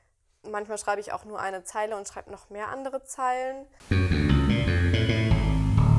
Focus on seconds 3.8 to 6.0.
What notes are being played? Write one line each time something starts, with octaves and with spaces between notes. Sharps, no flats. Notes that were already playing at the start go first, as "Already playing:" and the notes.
F#2
D2
C#2
A#2
F2
A2
A2
G#1
D1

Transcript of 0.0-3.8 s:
Manchmal schreibe ich auch nur eine Zeile und schreibe noch mehr andere Zeilen.